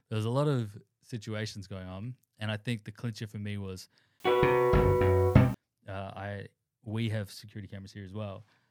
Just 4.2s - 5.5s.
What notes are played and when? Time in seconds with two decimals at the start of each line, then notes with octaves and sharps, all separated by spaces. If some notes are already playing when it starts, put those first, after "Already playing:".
4.25 F#4 B4
4.43 C3
4.73 G1 C2 F#2
5.01 F#2
5.35 B2 G3 C4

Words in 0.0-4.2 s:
There was a lot of situations going on, and I think the clincher for me was,